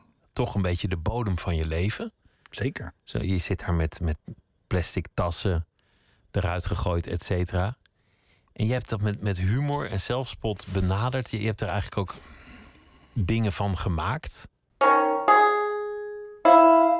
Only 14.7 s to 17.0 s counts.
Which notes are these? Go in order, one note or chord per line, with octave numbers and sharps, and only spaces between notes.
D#3 C#4
G#4
E4 F5